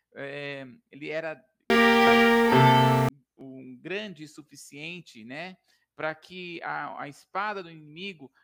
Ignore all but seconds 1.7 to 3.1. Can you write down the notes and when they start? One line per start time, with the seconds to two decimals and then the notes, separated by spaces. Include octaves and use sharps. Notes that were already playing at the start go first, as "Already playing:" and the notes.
Already playing: A#3 G4 A#4
2.07 A#3
2.52 C3 A4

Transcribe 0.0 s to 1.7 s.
é, ele era